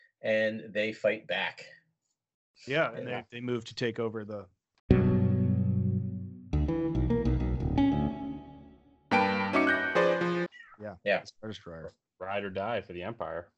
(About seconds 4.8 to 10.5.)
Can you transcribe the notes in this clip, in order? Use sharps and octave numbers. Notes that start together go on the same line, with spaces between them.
G2 B2 F#3
D2
E3
B1
A#3
B1
B1
D1
C#4
D2
G2 A#3 B4 G5 A5 D7
C#4 D#4 F#4 E5 D6 C#7
F#6 G6 A#6
F3 G#4 B4 C5 D5
F3